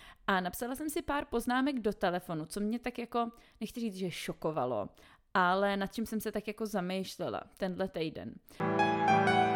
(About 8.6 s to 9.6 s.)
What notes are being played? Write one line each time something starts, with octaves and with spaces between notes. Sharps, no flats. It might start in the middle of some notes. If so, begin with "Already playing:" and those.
Already playing: A2 E3 G3
G#5
A2 E3 G3 G5
F#5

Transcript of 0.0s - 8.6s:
A napsala jsem si pár poznámek do telefonu, co mě tak jako, nechci říct, že šokovalo, ale nad čím jsem se tak jako zamýšlela tenhle týden.